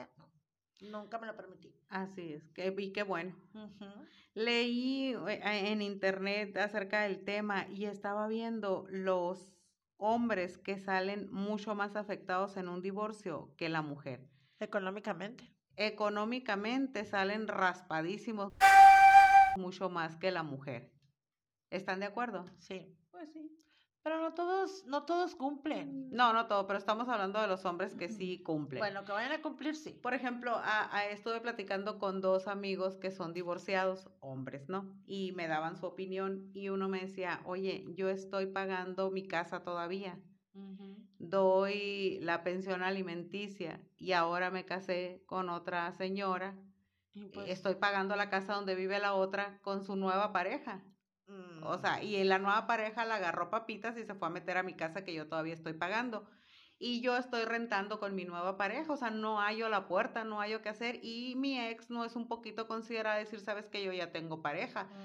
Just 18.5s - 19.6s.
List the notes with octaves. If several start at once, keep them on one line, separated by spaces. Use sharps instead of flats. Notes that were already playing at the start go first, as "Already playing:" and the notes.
G5